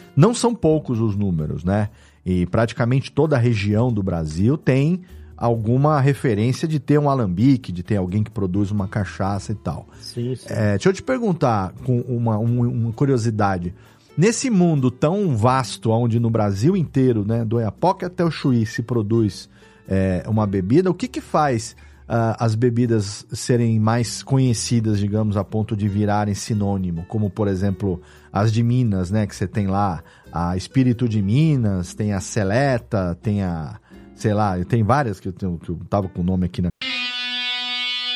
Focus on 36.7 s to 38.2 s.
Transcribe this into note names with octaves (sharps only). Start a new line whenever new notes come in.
C4
B3